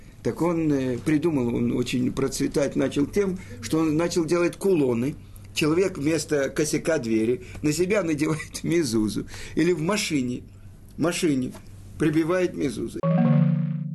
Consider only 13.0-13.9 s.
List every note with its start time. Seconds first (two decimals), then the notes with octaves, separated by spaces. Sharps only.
13.03 E3
13.10 F#3
13.18 A#3
13.25 D3
13.32 F3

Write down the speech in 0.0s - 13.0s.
так он э, придумал, он очень процветать начал тем, что он начал делать кулоны. Человек вместо косяка двери на себя надевает мизузу. Или в машине, машине прибивает мизузу.